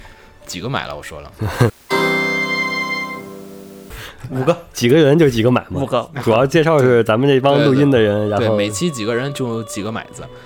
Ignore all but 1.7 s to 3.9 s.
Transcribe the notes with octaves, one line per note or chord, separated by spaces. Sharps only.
E2 G2 C4 D#4 G4 D#5 C6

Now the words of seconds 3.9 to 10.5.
五个，几个人就几个买嘛。五个，主要介绍是咱们这帮录音的人，然对，后每期几个人就几个买子。